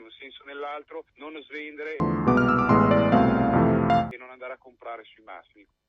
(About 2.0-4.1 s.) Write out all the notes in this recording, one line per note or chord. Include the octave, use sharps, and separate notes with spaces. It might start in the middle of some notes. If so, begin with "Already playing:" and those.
Already playing: E2 D3 F3 A3 C6
C2 B2 G#3 B3 D6
F6
E6
D6
A1 A2 G#3 B3 C6
D5
C2 B2 A3 C4 F5
F2 C3 E3 A3
F5